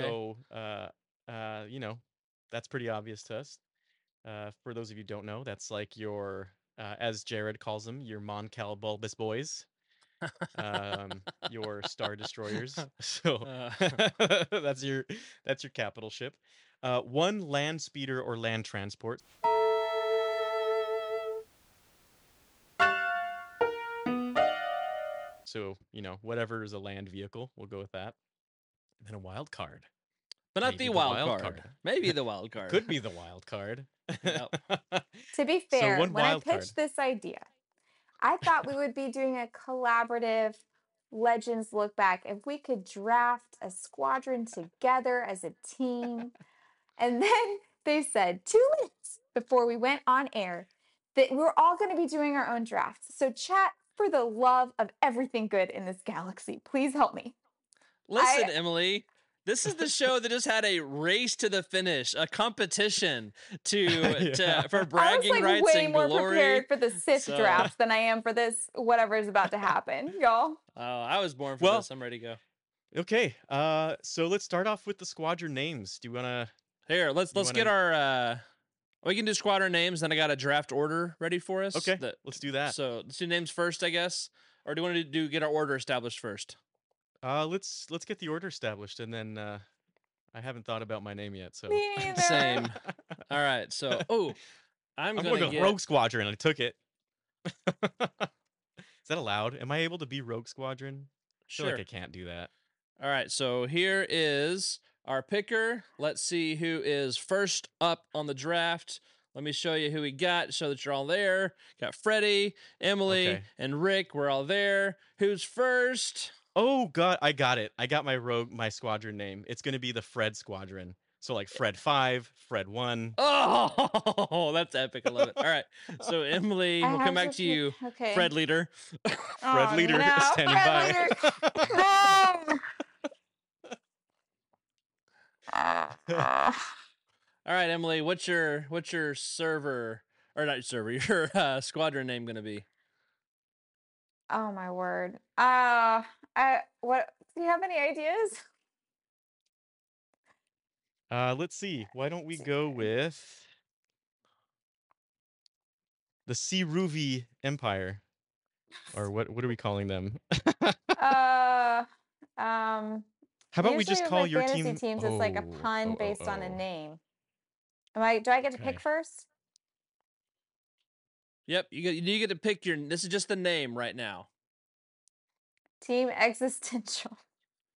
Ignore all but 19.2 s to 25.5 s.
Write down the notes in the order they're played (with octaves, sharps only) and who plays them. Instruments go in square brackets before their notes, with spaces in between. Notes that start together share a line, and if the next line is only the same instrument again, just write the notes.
[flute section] A4 [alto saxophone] E5 [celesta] A#5
[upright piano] F5 C#6 F6 F#6 A6 E7
A#4
B3
D5 D#5 F5 F#5